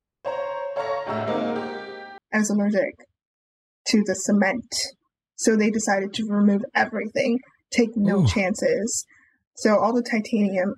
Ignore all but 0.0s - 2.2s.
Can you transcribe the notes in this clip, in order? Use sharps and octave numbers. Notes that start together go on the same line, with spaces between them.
C5 C#5 A#5
A4 C#5 F5 A#5 C#6 A#6
D2 A2 G#3 E5 A#5 E6
G#3 A#3 C4 D#4 F#4 A#4
G4